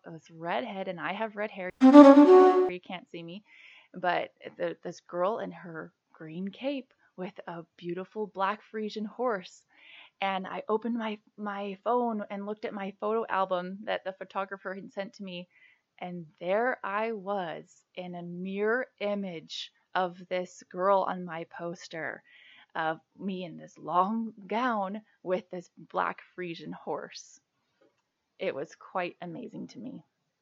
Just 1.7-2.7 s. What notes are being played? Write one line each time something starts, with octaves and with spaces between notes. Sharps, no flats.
C4
D4
C#4
D4
F#4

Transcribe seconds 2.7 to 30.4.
You can't see me but the, this girl in her green cape with a beautiful black Friesian horse. And I opened my, my phone and looked at my photo album that the photographer had sent to me. And there I was in a mirror image of this girl on my poster of me in this long gown with this black Friesian horse. It was quite amazing to me.